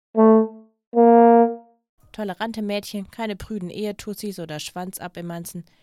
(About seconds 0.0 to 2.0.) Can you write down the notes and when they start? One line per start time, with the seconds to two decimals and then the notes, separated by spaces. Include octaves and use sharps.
0.17 A3
0.96 A#3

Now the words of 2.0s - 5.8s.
Tolerante Mädchen, keine prüden Ehetussis oder Schwanzabimmanzen.